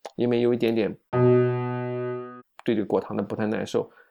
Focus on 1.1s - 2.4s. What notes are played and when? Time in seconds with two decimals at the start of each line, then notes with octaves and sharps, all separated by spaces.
1.13 B2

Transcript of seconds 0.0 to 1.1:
因为有一点点